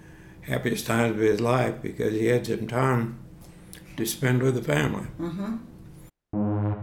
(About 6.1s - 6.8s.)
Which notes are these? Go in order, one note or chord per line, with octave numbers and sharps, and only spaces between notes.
G#2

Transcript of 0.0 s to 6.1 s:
happiest times of his life because he had some time to spend with the family. Mm-hmm.